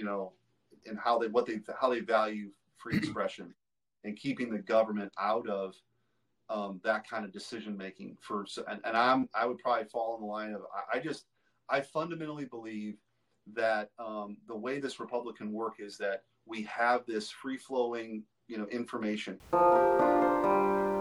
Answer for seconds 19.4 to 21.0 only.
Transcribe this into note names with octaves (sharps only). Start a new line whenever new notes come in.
F3 A#4
G4 A#4
D4 F4 G4
C5
G3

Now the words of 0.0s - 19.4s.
know, and how they what they how they value free expression and keeping the government out of um, that kind of decision making. For and, and I'm I would probably fall in the line of I, I just I fundamentally believe that um, the way this republic can work is that we have this free flowing you know information.